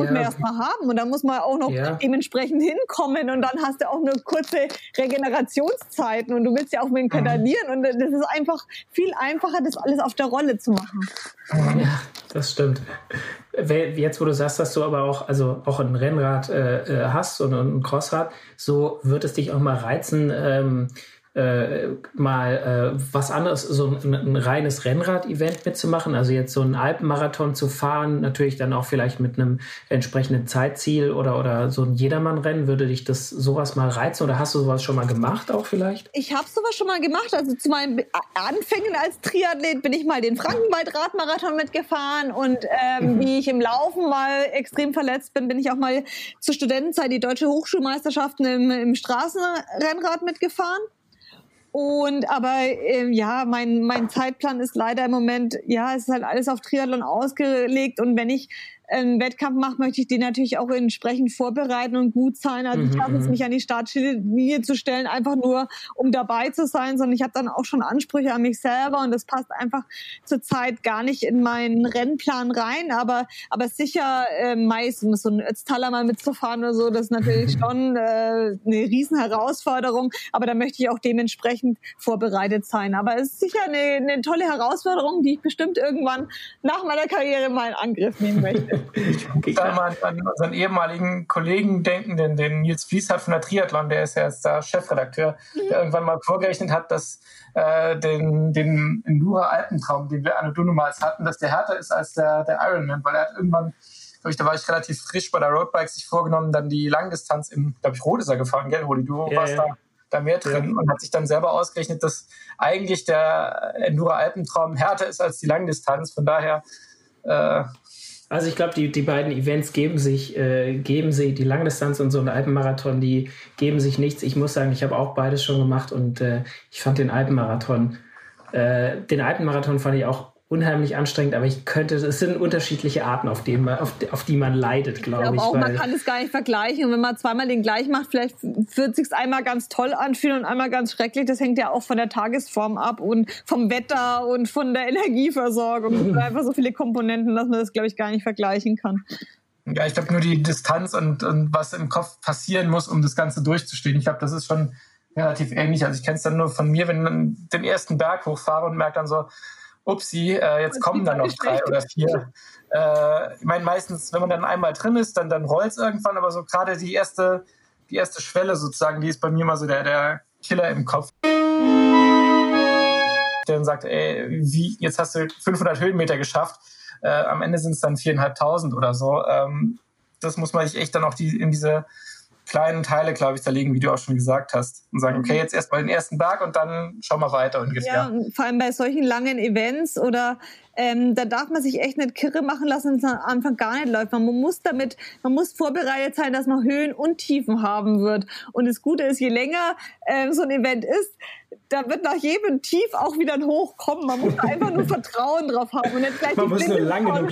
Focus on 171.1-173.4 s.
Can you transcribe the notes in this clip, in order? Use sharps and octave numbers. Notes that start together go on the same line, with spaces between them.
D#4
C4 A4
B5
C#5 G#5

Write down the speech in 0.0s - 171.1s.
muss man erstmal haben und dann muss man auch noch ja. dementsprechend hinkommen und dann hast du auch nur kurze Regenerationszeiten und du willst ja auch mit dem mhm. und das ist einfach viel einfacher, das alles auf der Rolle zu machen. Ja, das stimmt. Jetzt, wo du sagst, dass du aber auch, also auch ein Rennrad äh, äh hast und ein Crossrad, so wird es dich auch mal reizen, ähm, äh, mal äh, was anderes, so ein, ein reines Rennrad-Event mitzumachen, also jetzt so einen Alpenmarathon zu fahren, natürlich dann auch vielleicht mit einem entsprechenden Zeitziel oder, oder so ein Jedermann-Rennen, würde dich das sowas mal reizen oder hast du sowas schon mal gemacht auch vielleicht? Ich habe sowas schon mal gemacht, also zu meinen Anfängen als Triathlet bin ich mal den Frankenwald-Radmarathon mitgefahren und ähm, mhm. wie ich im Laufen mal extrem verletzt bin, bin ich auch mal zur Studentenzeit die deutsche Hochschulmeisterschaften im, im Straßenrennrad mitgefahren. Und aber äh, ja, mein, mein Zeitplan ist leider im Moment, ja, es ist halt alles auf Triathlon ausgelegt. Und wenn ich einen Wettkampf mache, möchte ich den natürlich auch entsprechend vorbereiten und gut sein. Also mhm. ich habe es mich an die Startlinie zu stellen, einfach nur um dabei zu sein, sondern ich habe dann auch schon Ansprüche an mich selber und das passt einfach zurzeit gar nicht in meinen Rennplan rein. Aber aber sicher äh, meistens so ein Ötztaler mal mitzufahren oder so, das ist natürlich schon äh, eine riesen Herausforderung. Aber da möchte ich auch dementsprechend vorbereitet sein. Aber es ist sicher eine, eine tolle Herausforderung, die ich bestimmt irgendwann nach meiner Karriere mal in Angriff nehmen möchte. Ich da mal an unseren ehemaligen Kollegen denken, den, den Nils Fließhardt von der Triathlon, der ist ja jetzt da Chefredakteur, mhm. der irgendwann mal vorgerechnet hat, dass äh, den, den Endura Alpentraum, den wir Anno Dunumals hatten, dass der härter ist als der, der Ironman, weil er hat irgendwann glaube ich, da war ich relativ frisch bei der Roadbike sich vorgenommen, dann die Langdistanz im, glaube ich, Rot ist er gefahren, gell, Rudi, du ja, warst ja. da da mehr drin ja. und hat sich dann selber ausgerechnet, dass eigentlich der Endura Alpentraum härter ist als die Langdistanz. Von daher äh, also ich glaube, die, die beiden Events geben sich, äh, geben sich, die Langdistanz und so ein Alpenmarathon, die geben sich nichts. Ich muss sagen, ich habe auch beides schon gemacht und äh, ich fand den Alpenmarathon, äh, den Alpenmarathon fand ich auch unheimlich anstrengend, aber ich könnte, es sind unterschiedliche Arten, auf, denen man, auf, auf die man leidet, glaube ich. Glaub ich auch, man kann es gar nicht vergleichen. Und wenn man zweimal den gleich macht, vielleicht wird sich einmal ganz toll anfühlen und einmal ganz schrecklich. Das hängt ja auch von der Tagesform ab und vom Wetter und von der Energieversorgung. Es sind einfach so viele Komponenten, dass man das, glaube ich, gar nicht vergleichen kann. Ja, ich glaube nur die Distanz und, und was im Kopf passieren muss, um das Ganze durchzustehen. Ich glaube, das ist schon relativ ähnlich. Also ich kenne es dann nur von mir, wenn ich den ersten Berg hochfahre und merke dann so, upsi, äh, jetzt kommen dann noch drei oder vier. Äh, ich meine, meistens, wenn man dann einmal drin ist, dann, dann rollt es irgendwann, aber so gerade die erste, die erste Schwelle sozusagen, die ist bei mir mal so der, der Killer im Kopf,